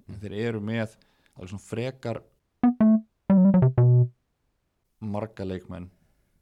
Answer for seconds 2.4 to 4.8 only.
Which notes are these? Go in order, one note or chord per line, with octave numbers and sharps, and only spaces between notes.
B3
A3
G3
F#3
G3
F#3
C3
B2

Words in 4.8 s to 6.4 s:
marga leikmenn